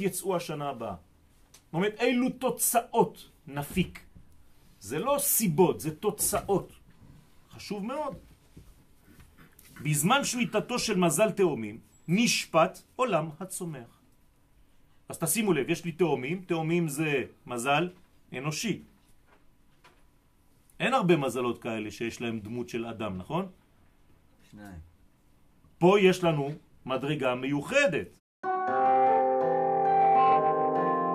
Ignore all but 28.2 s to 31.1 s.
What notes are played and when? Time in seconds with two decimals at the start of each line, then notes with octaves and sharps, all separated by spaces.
28.43 F#4
28.67 C3
28.85 G4
29.06 A4
29.41 E3
29.85 G5
30.01 E5
30.15 C4
30.28 D#3
30.75 F3